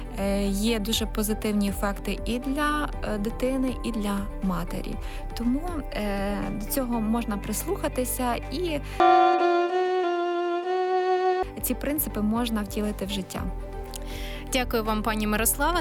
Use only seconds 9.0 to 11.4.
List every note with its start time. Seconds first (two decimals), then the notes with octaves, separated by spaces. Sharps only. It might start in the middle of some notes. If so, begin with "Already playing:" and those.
Already playing: F4 F#4 D5 F#5 D6
9.40 F4
9.72 F#4
10.03 F4
10.66 F#4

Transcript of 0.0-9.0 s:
є дуже позитивні ефекти і для е, дитини, і для матері. Тому е, до цього можна прислухатися, і